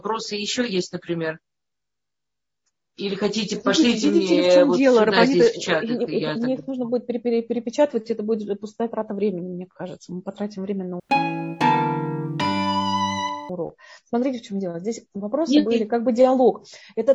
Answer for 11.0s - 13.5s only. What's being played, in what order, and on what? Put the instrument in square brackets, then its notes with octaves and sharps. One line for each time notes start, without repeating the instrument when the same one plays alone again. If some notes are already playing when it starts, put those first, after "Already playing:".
[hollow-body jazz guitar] E3 C#4 [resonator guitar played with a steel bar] G#5
[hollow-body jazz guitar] D3 E3 B3 [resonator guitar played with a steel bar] G3 A#3 A5
[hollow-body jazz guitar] G2 G3 [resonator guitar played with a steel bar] D4 [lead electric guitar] B5